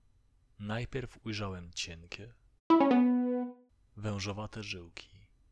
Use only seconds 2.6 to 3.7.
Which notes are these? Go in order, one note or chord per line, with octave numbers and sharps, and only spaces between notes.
E4
C#4
B3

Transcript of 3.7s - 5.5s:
wężowate żyłki,